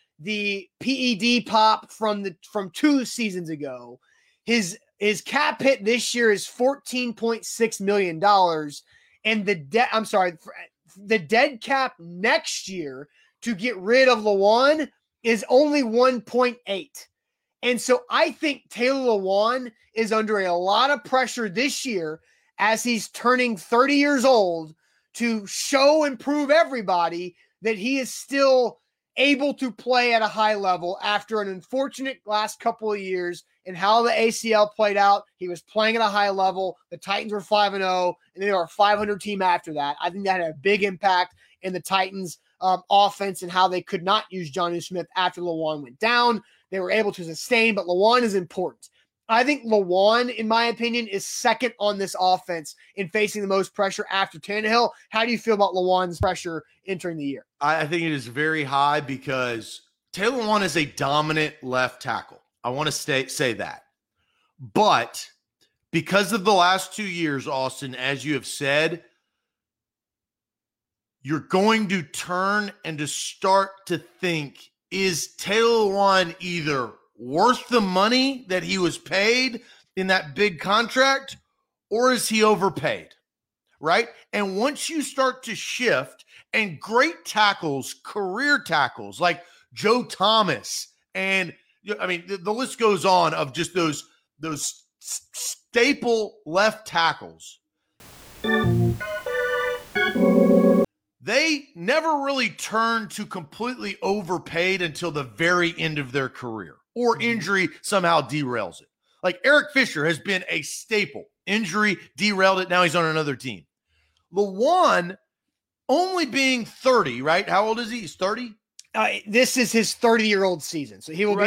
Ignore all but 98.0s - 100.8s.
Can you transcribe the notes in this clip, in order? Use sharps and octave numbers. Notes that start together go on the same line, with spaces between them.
A3 F#4 A4 D5 A6
F2 A#2 F3
D#5 C6 F#6
B4 D5 A5 F#6
G#3 F#4 F#5 C#6 F#6 G#6
F#3 G3 A3 B3 C4 C#5